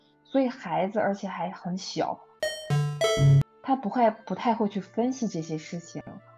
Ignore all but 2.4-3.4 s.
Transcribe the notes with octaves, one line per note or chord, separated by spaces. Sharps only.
D#5
D3
A4 E5
G#1 C#3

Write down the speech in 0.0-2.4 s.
所以孩子，而且还很小。